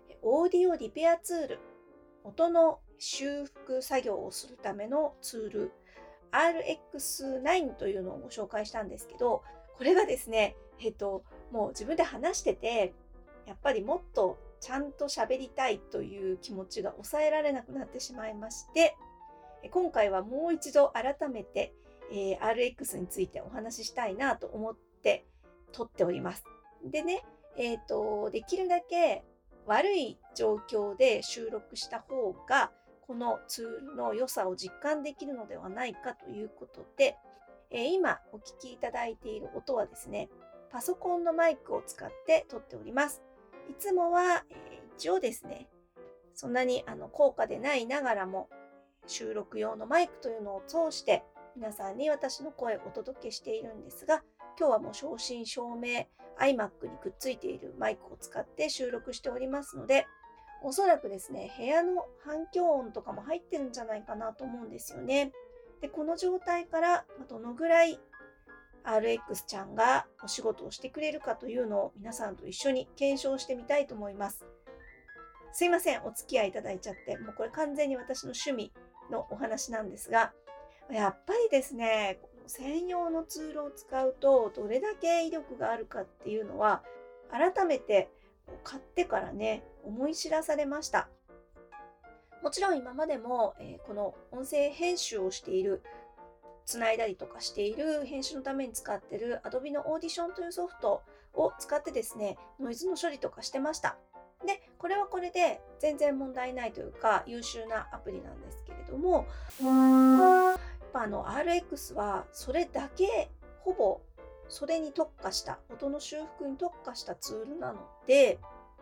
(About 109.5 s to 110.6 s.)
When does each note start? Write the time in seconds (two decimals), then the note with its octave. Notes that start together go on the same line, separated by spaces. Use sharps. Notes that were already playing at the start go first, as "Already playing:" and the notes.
109.61 C4
110.17 F#4